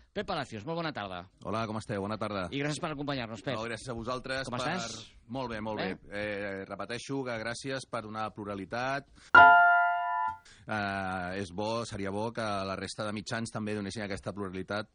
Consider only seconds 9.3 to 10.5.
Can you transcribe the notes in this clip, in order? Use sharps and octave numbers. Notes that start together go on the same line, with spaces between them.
F5 A5 B5 F6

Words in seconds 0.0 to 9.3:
Pep Palacios, molt bona tarda. Hola, com esteu? Bona tarda. I gràcies per acompanyar-nos, Pep. No, gràcies a vosaltres. Com per... estàs? Molt bé, molt eh? bé. Eh, repeteixo que gràcies per donar pluralitat.